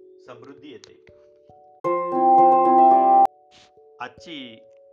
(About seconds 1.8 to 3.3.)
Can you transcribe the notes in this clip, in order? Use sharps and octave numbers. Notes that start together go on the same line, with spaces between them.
F3 C5
C4 E4
F3 C5
C5
C4 E4
E5
G3 D5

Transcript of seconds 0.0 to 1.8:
समृद्धी येते.